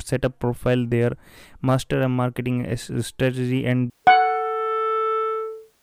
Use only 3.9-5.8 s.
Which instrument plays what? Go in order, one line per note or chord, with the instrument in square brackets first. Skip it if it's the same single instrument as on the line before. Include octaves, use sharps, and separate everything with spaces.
[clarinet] A4 [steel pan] F#5